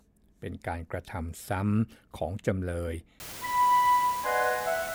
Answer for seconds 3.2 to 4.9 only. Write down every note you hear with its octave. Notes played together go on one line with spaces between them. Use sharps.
B5
B4 D5 D#5 F#5 G#5 C6
E5 F#5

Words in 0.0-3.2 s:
เป็นการกระทำซ้ำของจำเลย